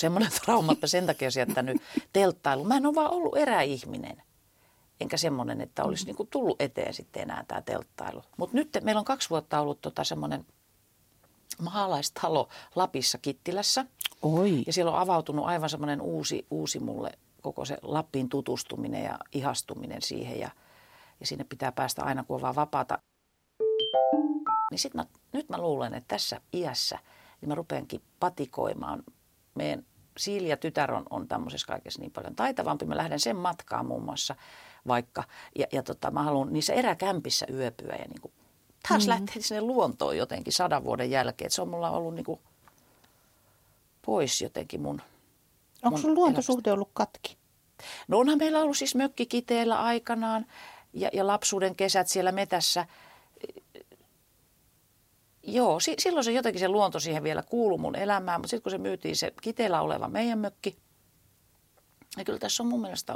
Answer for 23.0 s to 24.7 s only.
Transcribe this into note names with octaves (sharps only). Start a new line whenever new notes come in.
A4
G7
C5 E5 G5
D4 D#4
A5 E6